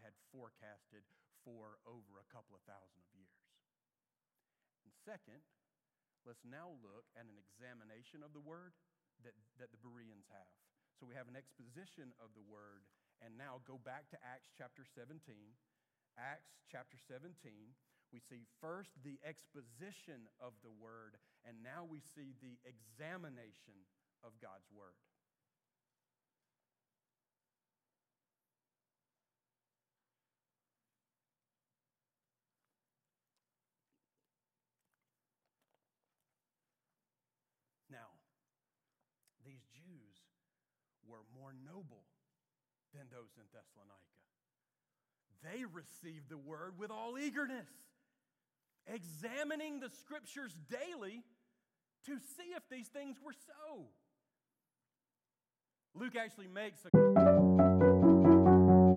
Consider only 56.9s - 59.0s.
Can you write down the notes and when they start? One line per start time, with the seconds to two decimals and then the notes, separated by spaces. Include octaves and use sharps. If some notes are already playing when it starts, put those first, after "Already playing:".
56.93 G3 B4
57.16 F#2 E5
57.26 D5
57.37 F#2
57.59 F#2 E5
57.81 F#2 B4
58.02 F#2 E4
58.24 F#2 E4
58.46 F#2 F#4
58.68 F#3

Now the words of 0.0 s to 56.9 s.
had forecasted for over a couple of thousand of years. And second, let's now look at an examination of the word that, that the Bereans have. So we have an exposition of the word, and now go back to Acts chapter 17. Acts chapter 17, we see first the exposition of the word, and now we see the examination of God's word. Now, these Jews were more noble than those in Thessalonica. They received the word with all eagerness, examining the scriptures daily to see if these things were so. Luke actually makes a